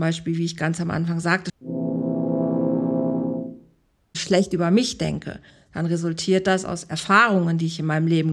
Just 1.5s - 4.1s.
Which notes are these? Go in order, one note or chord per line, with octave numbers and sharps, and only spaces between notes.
A#1 C3 E3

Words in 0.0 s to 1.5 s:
Beispiel, wie ich ganz am Anfang sagte,